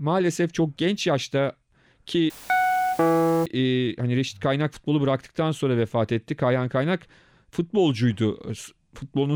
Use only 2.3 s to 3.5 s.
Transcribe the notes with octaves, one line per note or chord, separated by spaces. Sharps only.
F#5
E3